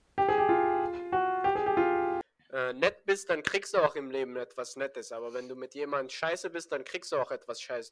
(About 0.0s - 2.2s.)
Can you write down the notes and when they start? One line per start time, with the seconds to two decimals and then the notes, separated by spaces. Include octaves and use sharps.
0.18 G4
0.28 G#4
0.38 G4
0.49 F4
1.12 F#4
1.44 G4
1.55 G#4
1.66 G4
1.77 F4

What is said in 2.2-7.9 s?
äh, nett bist, dann kriegst du auch im Leben etwas Nettes. Aber wenn du mit jemand scheiße bist, dann kriegst du auch etwas Scheiße.